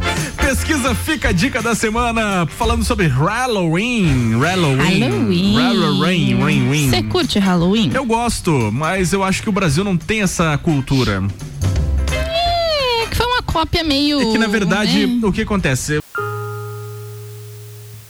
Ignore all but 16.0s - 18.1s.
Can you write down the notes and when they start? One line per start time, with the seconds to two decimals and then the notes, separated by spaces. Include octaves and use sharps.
16.15 A2 G#4 D#6 F6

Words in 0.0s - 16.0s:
Pesquisa Fica a Dica da Semana falando sobre Halloween. Halloween. Halloween. Halloween. Halloween. Você curte Halloween? Eu gosto, mas eu acho que o Brasil não tem essa cultura. Cópia meio. É que na verdade, né? o que acontece?